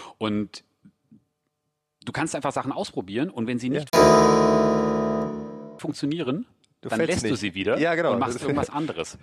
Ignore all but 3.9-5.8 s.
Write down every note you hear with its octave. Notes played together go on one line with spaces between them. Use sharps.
D2 D#3 E3